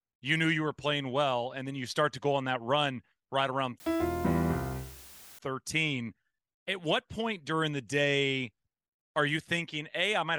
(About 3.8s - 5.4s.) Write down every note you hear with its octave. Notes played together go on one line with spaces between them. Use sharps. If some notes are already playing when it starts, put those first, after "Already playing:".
E4
E1 F4
E2 E3 G3
C2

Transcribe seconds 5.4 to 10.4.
13. At what point during the day are you thinking, A, I might